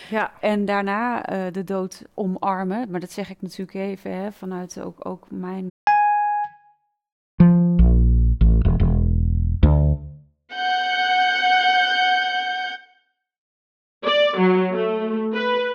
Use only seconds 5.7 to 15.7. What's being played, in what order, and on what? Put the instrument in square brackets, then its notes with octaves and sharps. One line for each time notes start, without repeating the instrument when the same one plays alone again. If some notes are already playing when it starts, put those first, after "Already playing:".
[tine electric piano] G#5
[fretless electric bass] F3
A#1
A1
E1
E1
D2
[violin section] F#5 G6
[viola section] D5
F#3
A3
B4